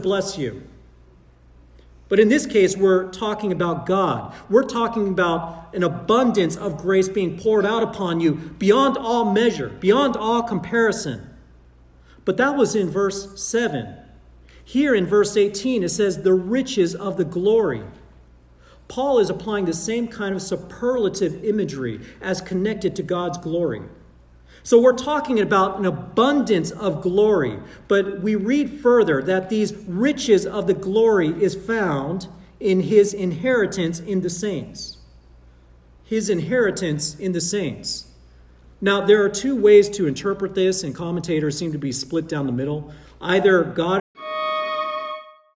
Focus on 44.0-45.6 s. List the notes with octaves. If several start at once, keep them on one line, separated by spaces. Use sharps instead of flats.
D#5 C#6